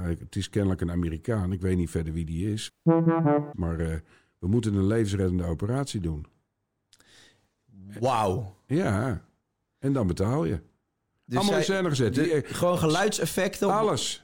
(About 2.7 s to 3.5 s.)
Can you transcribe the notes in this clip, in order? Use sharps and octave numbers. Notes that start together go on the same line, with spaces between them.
E3
E3
D3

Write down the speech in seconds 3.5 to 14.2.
Maar eh, we moeten een levensreddende operatie doen. Wauw. Ja, en dan betaal je. Dus Allemaal in zij- scène gezet. de- gewoon geluidseffecten. Alles.